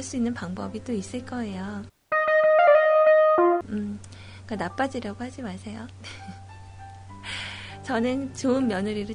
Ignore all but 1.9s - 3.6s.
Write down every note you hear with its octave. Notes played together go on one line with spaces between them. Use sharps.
D#5
D#5
D#5
F5
D5
D#5
D#5
F4